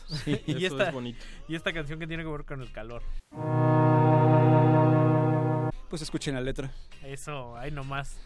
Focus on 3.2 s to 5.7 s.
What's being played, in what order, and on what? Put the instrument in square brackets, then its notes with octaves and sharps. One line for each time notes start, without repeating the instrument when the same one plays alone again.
[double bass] B2 D#3